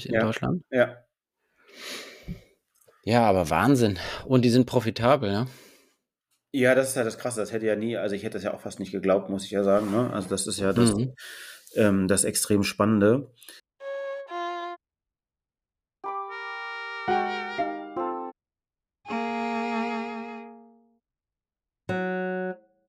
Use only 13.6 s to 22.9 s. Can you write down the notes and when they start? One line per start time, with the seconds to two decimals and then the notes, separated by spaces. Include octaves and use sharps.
13.82 C#5
14.29 F4
16.04 G4 B5 D6
16.30 A#4
17.08 G#3 F#4 F#5 G5
17.58 D#4 G4 F5
17.96 C4 F4 A4
19.07 A#3 G#4
21.89 F#3